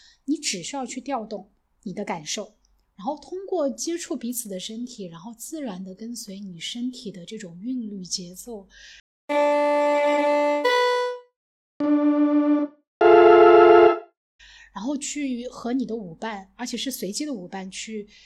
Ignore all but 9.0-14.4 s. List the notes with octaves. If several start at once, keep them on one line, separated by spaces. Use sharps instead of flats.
D4
D4
B4
D4
F4 G#4 A4 E5 F5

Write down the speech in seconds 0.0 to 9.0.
你只需要去调动你的感受，然后通过接触彼此的身体，然后自然的跟随你身体的这种韵律节奏，